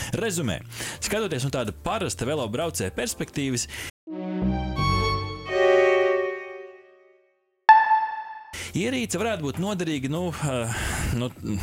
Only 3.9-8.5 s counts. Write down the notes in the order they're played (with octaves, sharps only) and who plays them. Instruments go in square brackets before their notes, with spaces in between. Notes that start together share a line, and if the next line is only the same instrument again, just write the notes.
[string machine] F#3 [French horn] D#4
[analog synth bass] C2 [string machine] G5
[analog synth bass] G1 [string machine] F#2 A4 [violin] C#6
[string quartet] F#4 G4 C#5 D#5
[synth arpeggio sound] A5